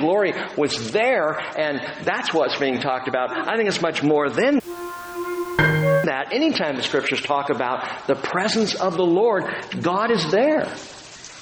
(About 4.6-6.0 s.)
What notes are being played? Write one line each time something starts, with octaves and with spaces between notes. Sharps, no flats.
F4
D#3 G6 C7
C#5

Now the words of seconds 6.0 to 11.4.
that. Anytime the scriptures talk about the presence of the Lord, God is there.